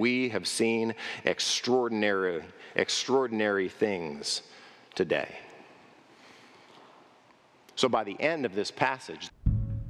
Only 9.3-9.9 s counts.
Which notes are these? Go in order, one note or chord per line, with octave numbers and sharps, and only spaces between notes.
A2